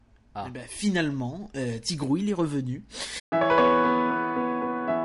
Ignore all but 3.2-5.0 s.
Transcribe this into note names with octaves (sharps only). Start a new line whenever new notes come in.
E3 E5
C#5
B4
B3 C#5
B3
B3
B3
B3
E3 E5